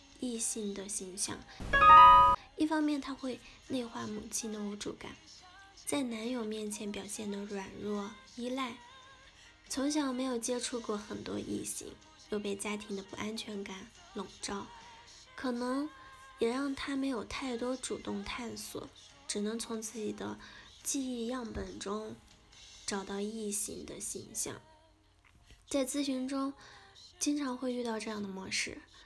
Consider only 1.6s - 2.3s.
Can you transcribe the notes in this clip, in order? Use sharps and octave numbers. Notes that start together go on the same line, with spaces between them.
C#5
D#6
A#5
B5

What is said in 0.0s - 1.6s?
异性的形象；